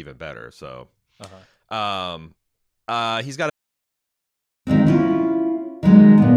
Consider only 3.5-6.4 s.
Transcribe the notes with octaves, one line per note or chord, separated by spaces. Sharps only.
D#3 F3 G#3 C4
C#4 E4 F4
D#3 F#3 G#3 A#3
A#2 B3